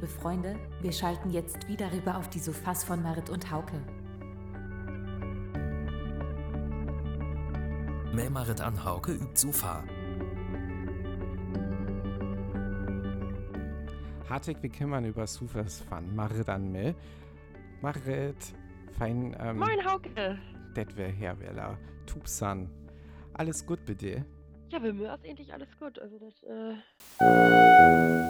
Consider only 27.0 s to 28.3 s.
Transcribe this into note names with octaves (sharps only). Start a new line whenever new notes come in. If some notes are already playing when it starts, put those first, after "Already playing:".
A#1 F#5
E2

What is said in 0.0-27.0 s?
Freunde, wir schalten jetzt wieder rüber auf die Sofas von Marit und Hauke. Mehr Marit an Hauke übt Sofa. Hartig willkommen über Sofas von Marit an Mel. Marit, fein, ähm, Moin Hauke. det wär Herweller, Tupsan. Alles gut bei dir? Ja, bei mir ist endlich alles gut. Also das äh,